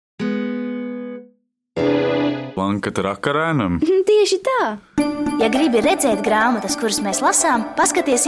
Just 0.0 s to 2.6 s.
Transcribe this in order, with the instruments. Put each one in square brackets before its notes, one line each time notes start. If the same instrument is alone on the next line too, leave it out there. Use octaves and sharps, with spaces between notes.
[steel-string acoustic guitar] G#3 B3
[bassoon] E2 [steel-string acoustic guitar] C3 E5 F5 [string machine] D4 G#4 B4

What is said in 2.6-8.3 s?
lankata rakarēnam. Tieši tā. Ja gribi redzēt grāmatas, kuras mēs lasām, paskaties